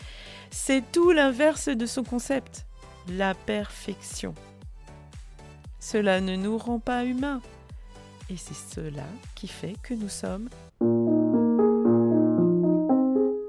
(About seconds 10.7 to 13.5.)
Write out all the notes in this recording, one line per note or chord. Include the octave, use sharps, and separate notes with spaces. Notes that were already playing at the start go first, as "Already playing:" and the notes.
A#2
D#4
A#3
G#4
A#2
D#4
F3
D#4
C4
G#4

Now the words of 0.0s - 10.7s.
C'est tout l'inverse de son concept, la perfection. Cela ne nous rend pas humains. Et c'est cela qui fait que nous sommes